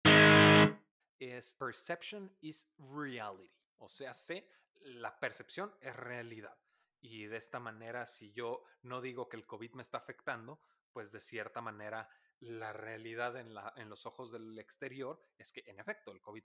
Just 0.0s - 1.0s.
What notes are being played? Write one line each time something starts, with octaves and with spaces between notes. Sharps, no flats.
D#3 G#3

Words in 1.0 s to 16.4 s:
es perception is reality. O sea, sé, la percepción es realidad. Y de esta manera, si yo no digo que el COVID me está afectando, pues de cierta manera la realidad en, la, en los ojos del exterior es que en efecto el COVID